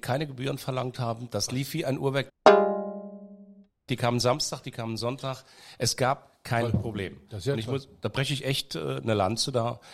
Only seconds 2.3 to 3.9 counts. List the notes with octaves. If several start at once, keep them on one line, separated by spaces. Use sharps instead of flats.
G3 G#3 F4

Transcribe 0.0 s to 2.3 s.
keine Gebühren verlangt haben. Das lief wie ein Uhrwerk.